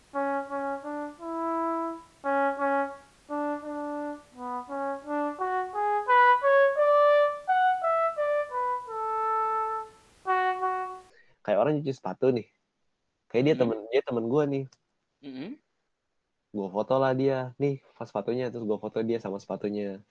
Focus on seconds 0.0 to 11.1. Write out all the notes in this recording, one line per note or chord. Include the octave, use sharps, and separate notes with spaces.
C#4
C#4
D4
E4
C#4
C#4
D4
D4
B3
C#4
D4
F#4
G#4
B4
C#5
D5
F#5
E5
D5
B4
A4
F#4
F#4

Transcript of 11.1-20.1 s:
kayak orang nyuci sepatu nih. Kayak dia mm-mm, temen dia temen gua nih. Mm-mm, gua foto lah dia. Nih pas sepatunya terus gua foto dia sama sepatunya.